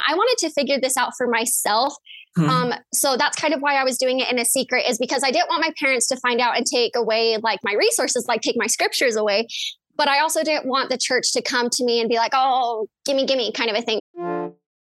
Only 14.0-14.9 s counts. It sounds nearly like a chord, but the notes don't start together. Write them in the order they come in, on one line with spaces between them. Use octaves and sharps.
F4 F3 D3